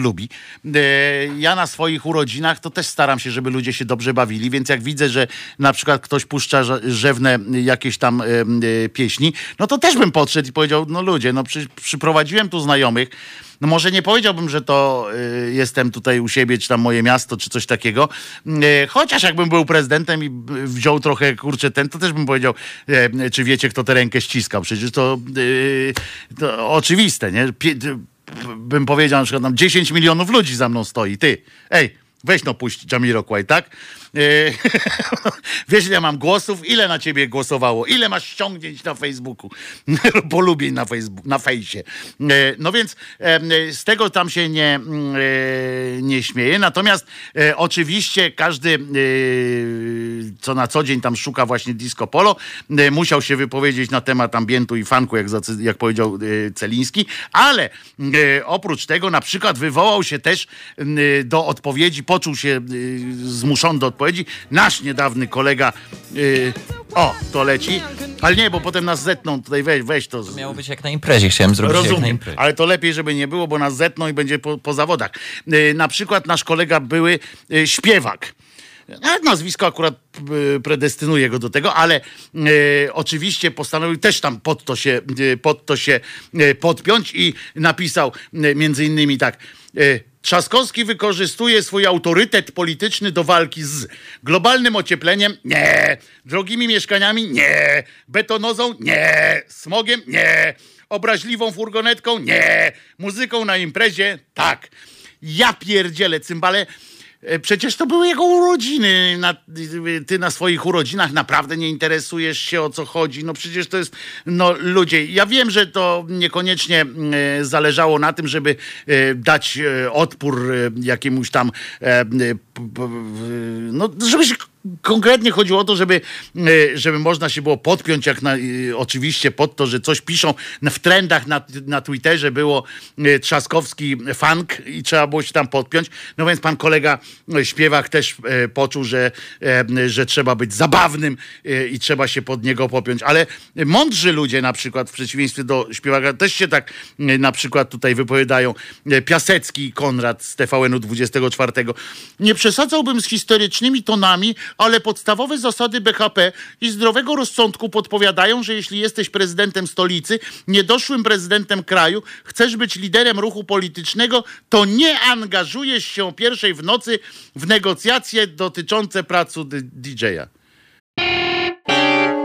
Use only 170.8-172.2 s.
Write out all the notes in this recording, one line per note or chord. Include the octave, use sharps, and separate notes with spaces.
F4 F#4
C#3 D4 G4 G#4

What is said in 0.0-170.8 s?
lubi. E, ja na swoich urodzinach to też staram się, żeby ludzie się dobrze bawili, więc jak widzę, że na przykład ktoś puszcza rzewne jakieś tam e, e, pieśni, no to też bym podszedł i powiedział, no ludzie, no przy, przyprowadziłem tu znajomych, no może nie powiedziałbym, że to y, jestem tutaj u siebie, czy tam moje miasto, czy coś takiego. Y, chociaż jakbym był prezydentem i wziął trochę, kurczę, ten, to też bym powiedział, y, czy wiecie, kto tę rękę ściskał. Przecież to, to oczywiste, nie? Bym powiedział na przykład, tam 10 milionów ludzi za mną stoi. Ty, ej, weź no puść Jamiroquai, tak? Y, Wiesz, ile mam głosów? Ile na ciebie głosowało? Ile masz ściągnięć na Facebooku? Polubień na, Facebook, na fejsie. E, No więc e, z tego tam się nie, mm, e, nie śmieje. Natomiast e, oczywiście każdy, e, co na co dzień tam szuka właśnie disco polo, e, musiał się wypowiedzieć na temat ambientu i funku, jak, jak powiedział e, Celiński, ale e, oprócz tego na przykład wywołał się też m, do odpowiedzi, poczuł się e, zmuszony do odpowiedzi nasz niedawny kolega. e, O, to leci. Ale nie, bo potem nas zetną. Tutaj weź, weź to. Miało być jak na imprezie. Chciałem zrobić Rozumiem, ale to lepiej, żeby nie było, bo nas zetną i będzie po, po zawodach. Yy, na przykład nasz kolega były yy, śpiewak. Nawet nazwisko akurat yy, predestynuje go do tego, ale yy, oczywiście postanowił też tam pod to się, yy, pod to się yy, podpiąć i napisał yy, między innymi tak. Yy, Trzaskowski wykorzystuje swój autorytet polityczny do walki z globalnym ociepleniem? Nie. Drogimi mieszkaniami? Nie. Betonozą? Nie. Smogiem? Nie. Obraźliwą furgonetką? Nie. Muzyką na imprezie? Tak. Ja pierdzielę, cymbale. E, Przecież to były jego urodziny. Na, ty na swoich urodzinach naprawdę nie interesujesz się o co chodzi. No przecież to jest, no ludzie, ja wiem, że to niekoniecznie e, zależało na tym, żeby e, dać odpór jakiemuś tam, no żeby się Konkretnie chodziło o to, żeby, e, żeby można się było podpiąć, jak na, e, oczywiście pod to, że coś piszą w trendach na, na Twitterze było e, Trzaskowski funk i trzeba było się tam podpiąć. No więc pan kolega śpiewak też poczuł, że, że trzeba być zabawnym i trzeba się pod niego popiąć. Ale mądrzy ludzie na przykład w przeciwieństwie do śpiewaka też się tak na przykład tutaj wypowiadają. Piasecki Konrad z TVN-u 24. Nie przesadzałbym z historycznymi tonami, ale podstawowe zasady BHP i zdrowego rozsądku podpowiadają, że jeśli jesteś prezydentem stolicy, niedoszłym prezydentem kraju, chcesz być liderem ruchu politycznego, to nie angażujesz się o pierwszej w nocy w negocjacje dotyczące pracy DJ-a.